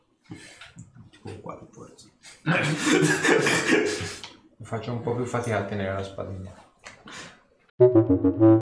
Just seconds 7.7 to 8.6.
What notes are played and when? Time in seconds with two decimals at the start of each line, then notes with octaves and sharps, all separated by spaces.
7.80 B2
7.95 A2
8.09 F#2
8.23 F#2
8.38 A2